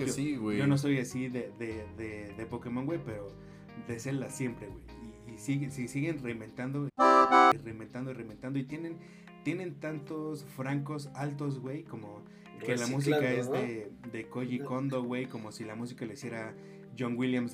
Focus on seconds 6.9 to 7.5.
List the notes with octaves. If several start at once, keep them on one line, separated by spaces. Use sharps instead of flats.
C4 E4 G4 D5
C4 E4 G4 F#5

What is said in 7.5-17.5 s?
y reinventando y reinventando. Y tienen, tienen tantos francos altos, güey, como que la música es ¿no? de, de Koji Kondo, güey, como si la música le hiciera John Williams